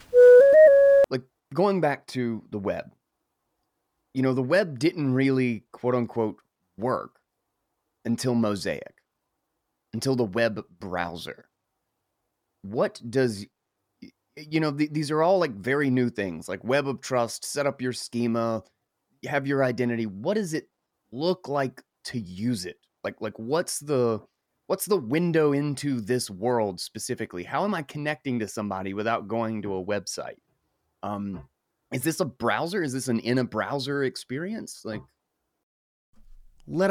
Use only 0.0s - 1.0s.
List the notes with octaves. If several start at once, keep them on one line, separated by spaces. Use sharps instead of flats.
B4
C#5
D#5
C#5